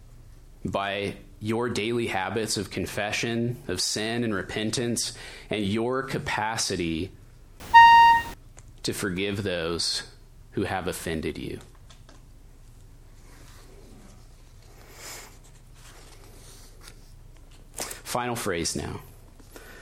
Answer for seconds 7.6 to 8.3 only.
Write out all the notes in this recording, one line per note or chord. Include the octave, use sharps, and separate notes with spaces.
A#5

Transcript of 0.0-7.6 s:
by your daily habits of confession, of sin and repentance, and your capacity